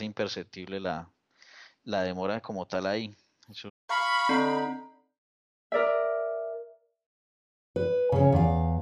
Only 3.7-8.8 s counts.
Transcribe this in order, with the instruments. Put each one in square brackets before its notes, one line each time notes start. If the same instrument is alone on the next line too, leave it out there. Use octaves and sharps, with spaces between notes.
[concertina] F5 C#6 [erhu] B5
[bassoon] D3 [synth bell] C4 [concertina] D#4
[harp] A#4 D5 E5
[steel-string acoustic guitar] B4
C#3 C#4
E2 F5